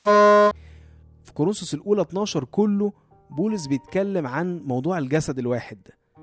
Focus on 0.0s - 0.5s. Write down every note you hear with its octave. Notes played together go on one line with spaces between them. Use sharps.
G#3